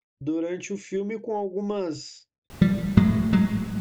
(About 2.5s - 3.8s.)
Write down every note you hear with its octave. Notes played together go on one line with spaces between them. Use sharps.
F3 G3
A2 F#3 G#3
F#3 G#3